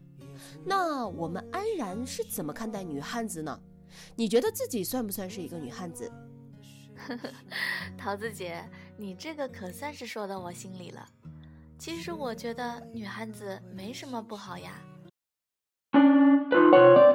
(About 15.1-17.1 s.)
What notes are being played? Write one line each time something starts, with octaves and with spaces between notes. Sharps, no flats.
C#4 D4 D5
D#4 F4 B4
C3 F4 C#5 F#5
C4 D5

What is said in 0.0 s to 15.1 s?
那我们安然是怎么看待女汉子呢？你觉得自己算不算是一个女汉子？桃子姐，你这个可算是说到我心里了。其实我觉得女汉子没什么不好呀，